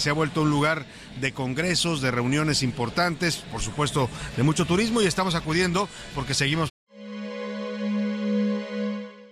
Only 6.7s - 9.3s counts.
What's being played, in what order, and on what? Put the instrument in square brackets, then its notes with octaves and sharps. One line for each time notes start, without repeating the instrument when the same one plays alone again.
[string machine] G#3 B4 C#5 C6